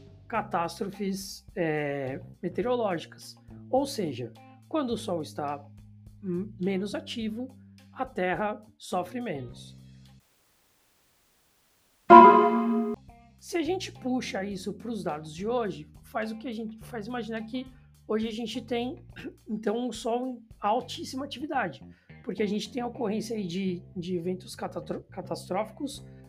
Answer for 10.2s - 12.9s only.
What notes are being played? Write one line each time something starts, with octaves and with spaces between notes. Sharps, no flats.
A#3 F4 B5
G#4